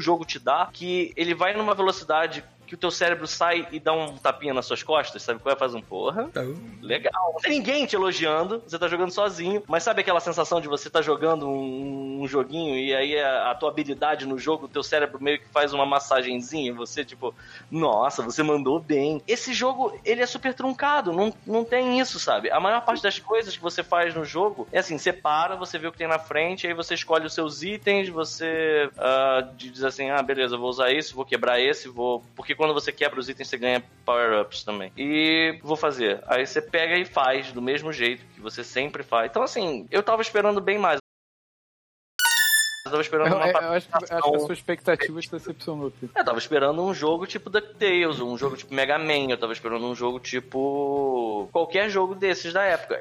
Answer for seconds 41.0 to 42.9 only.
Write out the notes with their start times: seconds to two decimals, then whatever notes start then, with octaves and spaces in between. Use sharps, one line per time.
42.19 F#6
42.25 A#5
42.31 A#6
42.37 A6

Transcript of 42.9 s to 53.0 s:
Eu tava esperando Eu, uma eu acho, que, acho que a sua expectativa te decepcionou, Pedro. eu tava esperando um jogo tipo DuckTales, um jogo tipo Mega Man, eu tava esperando um jogo tipo. qualquer jogo desses da época.